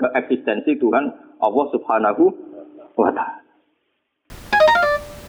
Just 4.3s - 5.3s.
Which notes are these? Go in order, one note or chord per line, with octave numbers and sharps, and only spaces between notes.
G#5
D#5
A#5
F5
D5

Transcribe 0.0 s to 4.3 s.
keeksistensi Tuhan Allah Subhanahu wa taala.